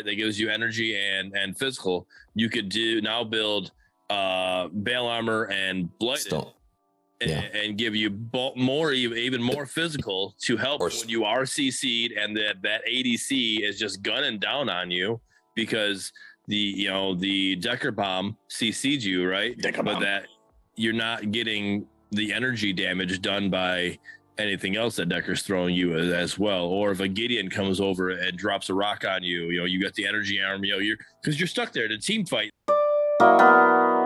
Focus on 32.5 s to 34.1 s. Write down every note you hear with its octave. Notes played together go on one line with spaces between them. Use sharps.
D5
F#3 A#3 E4 D#5
B3 A#4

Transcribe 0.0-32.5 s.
That gives you energy and and physical. You could do now build uh bail armor and blighted. Still, and, Yeah. and give you more even, more physical to help when you are CC'd and that that ADC is just gunning down on you because the you know the Dekker bomb CC'd you right, Dekker but bomb. that you're not getting the energy damage done by anything else that Dekker's throwing you as, as well. Or if a Gideon comes over and drops a rock on you, you know, you got the energy arm, you know, you're because you're stuck there to team fight.